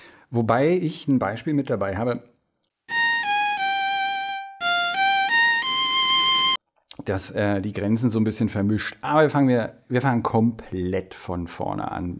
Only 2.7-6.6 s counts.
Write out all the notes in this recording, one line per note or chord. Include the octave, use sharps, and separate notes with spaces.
A#5
G#5
G5
F5
G5
A#5
C6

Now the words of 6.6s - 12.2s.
das äh, die Grenzen so ein bisschen vermischt. Aber wir fangen, wir, wir fangen komplett von vorne an.